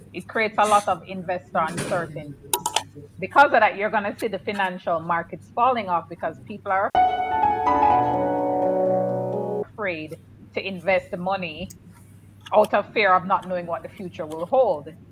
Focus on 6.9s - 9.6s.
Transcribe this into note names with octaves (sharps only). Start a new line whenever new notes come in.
A4 F#5
A4
A5
A3 G#5
D4 B5
A5
G#5
B2 F#5
F#3
F#4
F#3
B2
B2
G#3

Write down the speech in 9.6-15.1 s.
afraid to invest the money out of fear of not knowing what the future will hold.